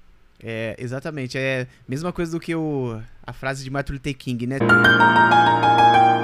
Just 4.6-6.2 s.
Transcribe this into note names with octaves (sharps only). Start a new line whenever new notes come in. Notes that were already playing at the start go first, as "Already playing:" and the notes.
Already playing: A#1 A#2 G#3 E4
F6
G6
A#5
A#5
G#5
A#5
G#5
G#5
G5